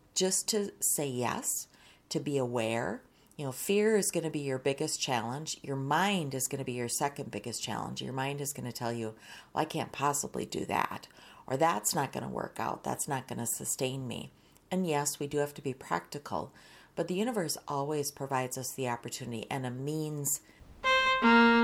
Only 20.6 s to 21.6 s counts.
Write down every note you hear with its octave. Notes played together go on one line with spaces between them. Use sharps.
C5
A#3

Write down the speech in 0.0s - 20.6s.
just to say yes, to be aware. You know, fear is going to be your biggest challenge. Your mind is going to be your second biggest challenge. Your mind is going to tell you, well, I can't possibly do that or that's not going to work out, that's not going to sustain me. And yes, we do have to be practical, but the universe always provides us the opportunity and a means